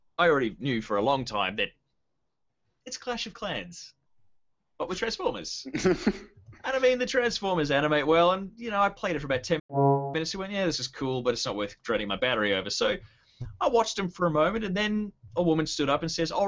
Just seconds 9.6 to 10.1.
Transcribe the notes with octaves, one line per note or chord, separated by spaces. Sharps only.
C#3